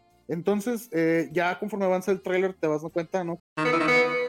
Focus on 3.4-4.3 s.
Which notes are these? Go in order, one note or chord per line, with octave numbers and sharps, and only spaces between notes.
D#3
B3
E3
D#3
B3